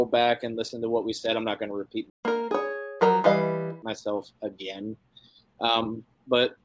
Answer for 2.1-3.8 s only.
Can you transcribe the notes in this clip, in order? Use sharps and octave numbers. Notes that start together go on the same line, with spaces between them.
A#3 A#4
G#4 C#5
F3 F#3 A#4 A#5
E3 G3 B4 D#5 F5